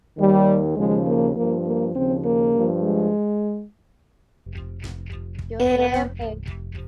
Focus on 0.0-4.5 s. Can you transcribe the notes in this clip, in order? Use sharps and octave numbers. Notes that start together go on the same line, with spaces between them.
D#2 D#3 G3
D#2 C#3 F3 G#3
A#3
G2 F3 A#3
A#3
D#2 C#3 F3 C4
A#3
G2 F3
G#3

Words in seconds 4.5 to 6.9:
Yo eh, que...